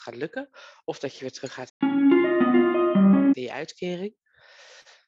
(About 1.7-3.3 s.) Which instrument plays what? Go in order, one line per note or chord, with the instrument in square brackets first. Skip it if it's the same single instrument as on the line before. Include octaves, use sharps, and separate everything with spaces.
[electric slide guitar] C#4
F4
D#5
B3
F4
D#5
G3
C#4